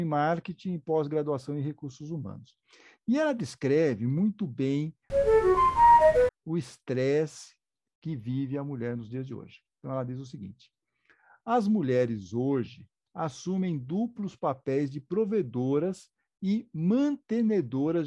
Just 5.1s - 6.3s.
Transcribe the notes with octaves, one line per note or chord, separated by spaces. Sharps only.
C#5
A4
F#4
C6
A#5
D#5
B4